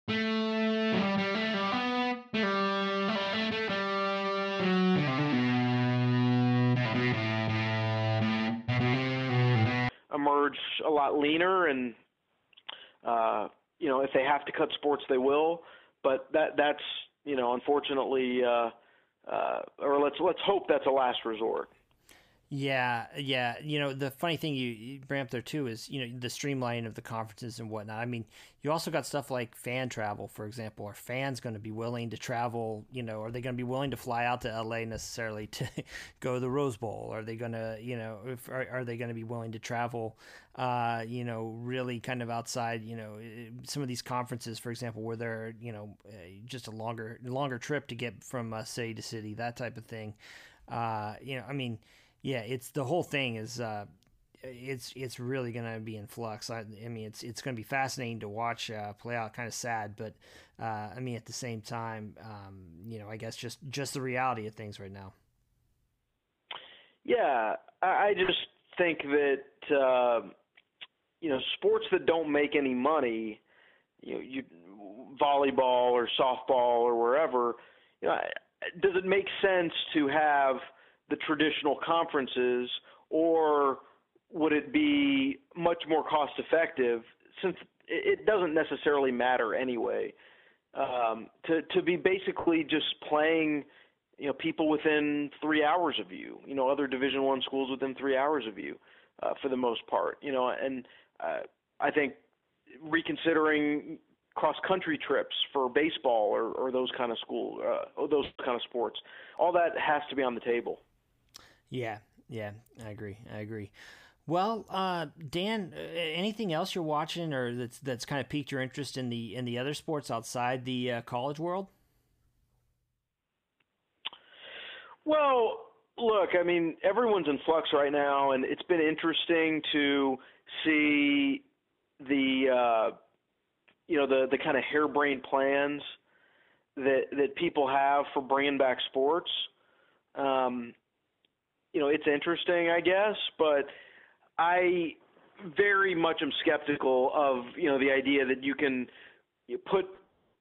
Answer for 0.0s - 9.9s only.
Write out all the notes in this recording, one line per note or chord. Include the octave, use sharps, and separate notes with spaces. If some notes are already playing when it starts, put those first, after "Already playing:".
A3
F#3
G3
G3
A3
G3
B3
A3
G3
A3
G3
A3
A3
G3
F#3
D3
C3
D3
B2
B2
A2
B2
A2
A2
A2
B2
B2
C3
B2
A2
B2